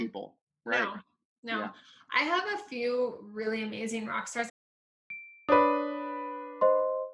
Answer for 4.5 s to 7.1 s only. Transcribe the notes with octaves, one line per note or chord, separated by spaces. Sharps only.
D7
D4 B4 C#5 D#6
C5 D#5 C6